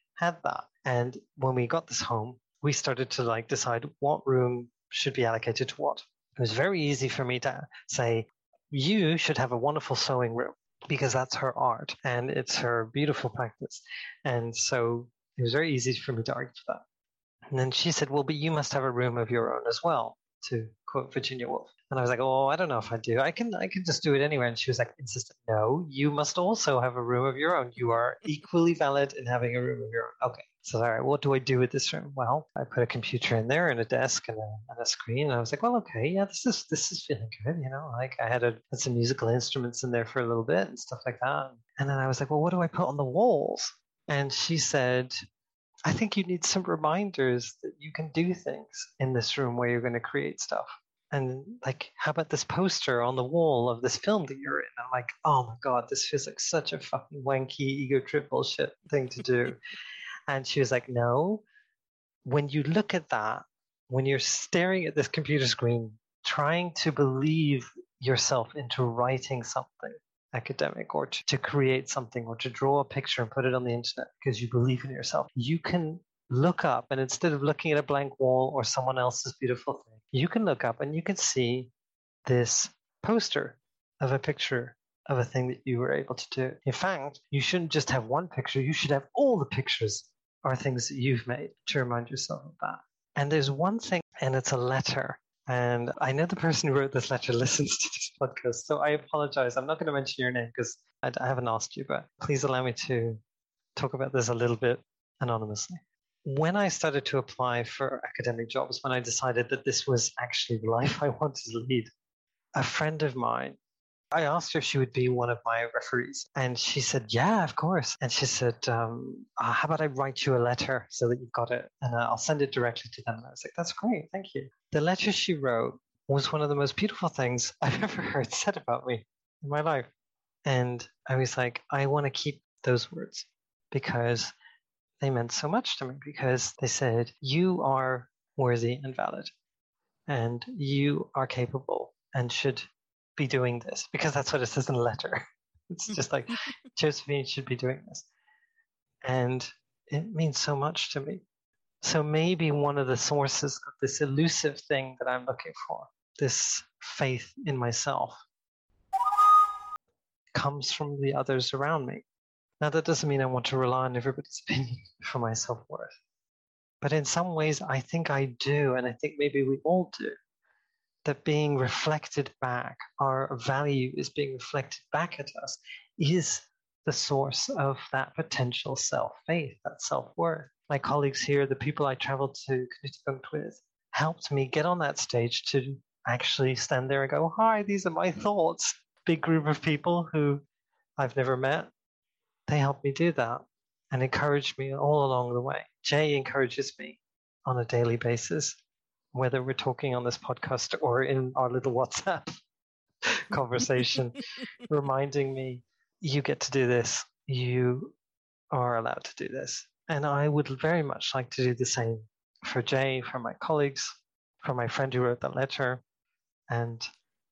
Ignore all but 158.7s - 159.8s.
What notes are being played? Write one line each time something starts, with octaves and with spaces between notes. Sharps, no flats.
G5
B5
D#6
G#5
D#6